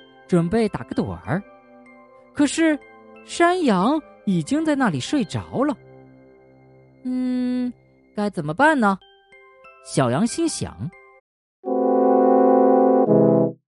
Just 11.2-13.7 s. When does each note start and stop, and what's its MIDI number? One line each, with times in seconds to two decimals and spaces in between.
11.66 13.06 57
11.66 13.06 60
11.66 13.06 66
11.66 13.06 67
11.66 13.06 71
13.06 13.45 48
13.06 13.45 52
13.06 13.45 56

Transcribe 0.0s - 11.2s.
准备打个盹儿。可是，山羊已经在那里睡着了。嗯，该怎么办呢？小羊心想。